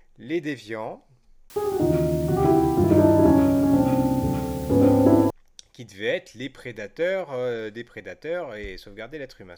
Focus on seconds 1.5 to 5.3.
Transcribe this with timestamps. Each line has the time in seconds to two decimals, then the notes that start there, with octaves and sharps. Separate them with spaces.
1.56 G#4
1.64 G4
1.72 F#4
1.79 D#2 C#3 E3 D#4 F4
2.28 D2 C3 F3 F#4
2.37 G4
2.44 E4 F#4
2.77 G2 D#3 F#3 F4
2.84 E4
2.91 D#4
2.98 D4 E4
3.19 E4
3.24 C#2 C#3 F#3 C#4 D#4
3.63 C#4
3.73 C2 A#2 F3 C4 D4
4.21 D2 D3 F#3
4.69 G#2 F3 B3 C#4
4.81 C4 D4
5.06 D4 E4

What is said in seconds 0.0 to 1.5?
les déviants,